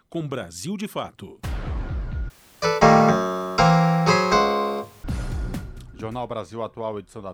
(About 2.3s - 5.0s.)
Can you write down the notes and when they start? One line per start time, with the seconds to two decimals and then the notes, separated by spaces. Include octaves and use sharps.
2.62 A4 B4 D5
2.82 A#2 D#3 G3 A3 A#3
3.09 F#2
3.58 E3 A#3 C4 A#4
4.07 F#3 G#4 C5 B5 C6
4.32 C#2 C5 F#5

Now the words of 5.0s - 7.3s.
Jornal Brasil Atual, edição da